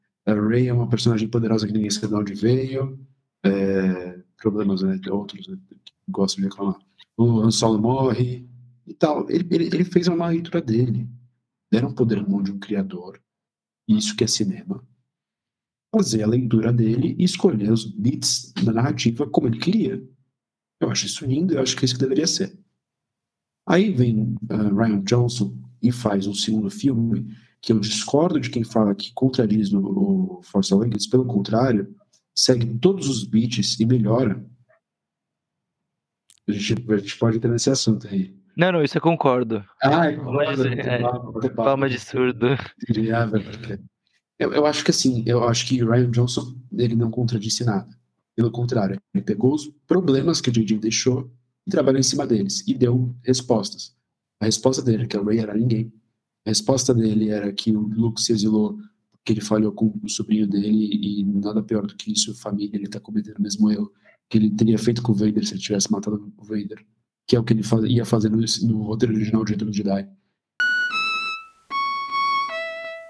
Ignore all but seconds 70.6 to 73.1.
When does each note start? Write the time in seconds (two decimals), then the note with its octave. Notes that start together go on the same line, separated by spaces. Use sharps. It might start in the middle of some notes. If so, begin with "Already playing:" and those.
Already playing: F#6
70.92 E6
71.71 C#6
72.11 C#6
72.51 E5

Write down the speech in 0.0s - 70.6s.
a Rey é uma personagem poderosa que ninguém sabe de onde veio. É, problemas, né? Outros né, que gostam de reclamar. O Han Solo morre e tal. Ele, ele, ele fez uma leitura dele. Deram poder na mão de um criador. Isso que é cinema. Fazer a leitura dele e escolher os bits da narrativa como ele queria. Eu acho isso lindo, eu acho que é isso que deveria ser. Aí vem uh, Ryan Johnson e faz um segundo filme que eu discordo de quem fala que contradiz o Force Awakens, pelo contrário, segue todos os beats e melhora. A gente, a gente pode entrar nesse assunto aí. Não, não, isso eu concordo. Ah, é, Palma de, é, palma, de surdo. Ah, verdade. Eu, eu acho que assim, eu acho que Ryan Johnson ele não contradisse nada. Pelo contrário, ele pegou os problemas que o JJ deixou e trabalhou em cima deles e deu respostas. A resposta dele, que o Ray era ninguém. A resposta dele era que o Luke se exilou porque ele falhou com o sobrinho dele e nada pior do que isso, família, ele tá cometendo o mesmo erro que ele teria feito com o Vader se ele tivesse matado o Vader, que é o que ele faz, ia fazer no, no roteiro original de Retorno Jedi.